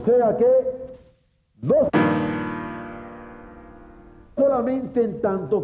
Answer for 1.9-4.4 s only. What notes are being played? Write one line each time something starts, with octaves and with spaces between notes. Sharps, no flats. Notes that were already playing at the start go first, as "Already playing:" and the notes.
G2 A#2 D#3 F3